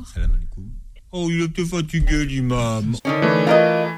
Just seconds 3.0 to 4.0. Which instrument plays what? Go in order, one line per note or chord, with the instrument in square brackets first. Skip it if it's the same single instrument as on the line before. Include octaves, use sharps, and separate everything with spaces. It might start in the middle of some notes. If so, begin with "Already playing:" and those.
[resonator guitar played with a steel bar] D3 D#3 C#4
[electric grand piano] E3 A3
[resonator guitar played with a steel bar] F4 A#4 D#5